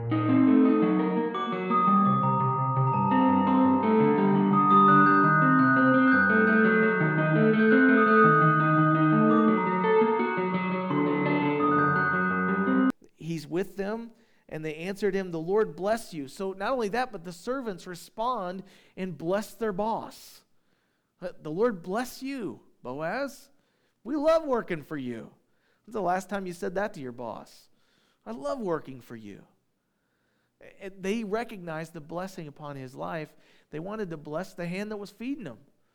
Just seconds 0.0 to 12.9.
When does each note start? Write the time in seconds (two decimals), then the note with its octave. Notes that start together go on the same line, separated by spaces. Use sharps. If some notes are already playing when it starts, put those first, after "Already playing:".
Already playing: A#2
0.11 D#4
0.29 C4
0.47 A3
0.65 D#4
0.82 F#3
0.99 A#4
1.17 A#3
1.34 F#4 D6
1.52 F#3 D6
1.70 A#3 D#6
1.87 G3
2.05 C3 D6
2.23 C3 A#5
2.40 C3
2.58 C3
2.77 C3
2.87 A#5
2.93 G2 A5
3.11 C4 A#5
3.29 G2 A#5
3.47 C4 C6
3.65 G2
3.83 A3
4.00 D3
4.18 G3
4.35 D3
4.53 D3 D#6
4.71 G3 D#6
4.88 D4 F#6
5.06 G3 G6
5.23 D#3 F#6
5.42 C4
5.59 C3 F#6
5.76 C4
5.94 C4
6.08 F#6
6.12 G2 G6
6.29 A3
6.47 A3 G6
6.65 F#3
6.83 F#3
7.01 D#3
7.18 D#4
7.36 A3
7.53 A3
7.60 G6
7.71 C4 F#6
7.89 A3
7.97 D#6
8.06 A3 F#6
8.17 D#6
8.24 D#3
8.42 D#3
8.60 D#4
8.78 D#3
8.95 D#4
9.12 A3
9.30 A#3 D6
9.48 F#3
9.57 A#5
9.67 F#3
9.84 A4
10.01 A#3
10.19 F#4
10.37 F#3
10.54 F#3
10.72 F#3
10.90 D3 C6
11.07 F#3
11.26 D4
11.42 D3
11.60 F#2 D#6
11.71 F#6
11.78 F#2 G6
11.96 F#3 F#6
12.13 F#3
12.31 F#2
12.48 G3
12.67 C4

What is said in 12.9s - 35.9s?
he's with them. And they answered him, The Lord bless you. So not only that, but the servants respond and bless their boss. The Lord bless you, Boaz. We love working for you. When's the last time you said that to your boss? I love working for you. They recognized the blessing upon his life. They wanted to bless the hand that was feeding him,